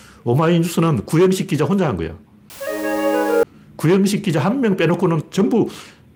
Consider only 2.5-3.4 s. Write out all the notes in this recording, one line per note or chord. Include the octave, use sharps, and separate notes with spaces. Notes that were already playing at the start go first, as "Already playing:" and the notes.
C#5
G#3 D#4 G#4 D#5
C#5
C#5
B4
A#4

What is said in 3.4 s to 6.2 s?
구영식 기자 한 명 빼놓고는 전부